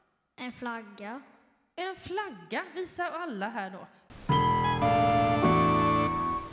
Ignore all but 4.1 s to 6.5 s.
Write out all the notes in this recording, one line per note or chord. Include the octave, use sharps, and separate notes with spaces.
E1 B5 G7
G#5
A2 D4 F5
E2 E4 F#4 C#6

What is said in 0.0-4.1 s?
En flagga. En flagga, visa alla här då.